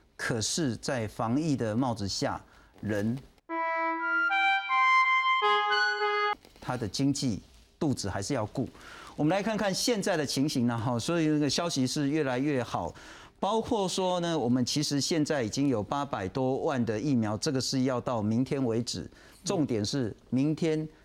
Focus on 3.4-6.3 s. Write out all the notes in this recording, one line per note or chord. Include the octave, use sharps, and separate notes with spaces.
E4
F6
G5
C6
C6
G#4
F#6
G#4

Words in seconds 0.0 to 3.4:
可是，在防疫的帽子下，人